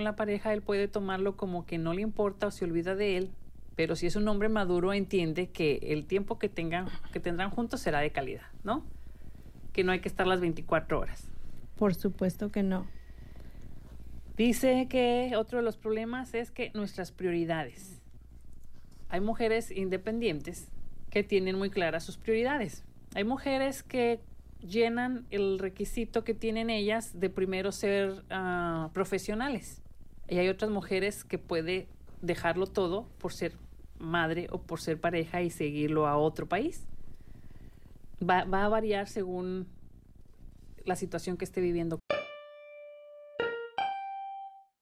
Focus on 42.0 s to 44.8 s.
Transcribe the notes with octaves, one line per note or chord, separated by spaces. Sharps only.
D5
A#4
G5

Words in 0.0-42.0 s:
la pareja, él puede tomarlo como que no le importa o se olvida de él, pero si es un hombre maduro entiende que el tiempo que tengan que tendrán juntos será de calidad, ¿no? Que no hay que estar las 24 horas. Por supuesto que no. Dice que otro de los problemas es que nuestras prioridades. Hay mujeres independientes que tienen muy claras sus prioridades. Hay mujeres que llenan el requisito que tienen ellas de primero ser uh, profesionales. Y hay otras mujeres que puede dejarlo todo por ser madre o por ser pareja y seguirlo a otro país. Va, va a variar según la situación que esté viviendo